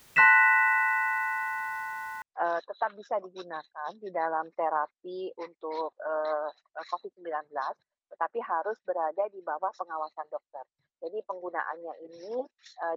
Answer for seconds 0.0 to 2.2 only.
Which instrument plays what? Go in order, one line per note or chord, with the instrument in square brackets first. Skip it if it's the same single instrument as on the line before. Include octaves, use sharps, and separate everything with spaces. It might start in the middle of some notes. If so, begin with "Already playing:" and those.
[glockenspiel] A5 C6 F#6 A#6 B6 E7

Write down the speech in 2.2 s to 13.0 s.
uh, tetap bisa digunakan di dalam terapi untuk uh, COVID-19, tetapi harus berada di bawah pengawasan dokter. Jadi penggunaannya ini uh,